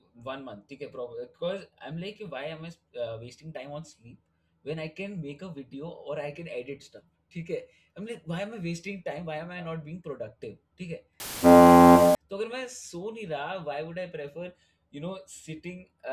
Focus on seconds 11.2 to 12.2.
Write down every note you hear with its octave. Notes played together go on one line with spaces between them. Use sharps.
F2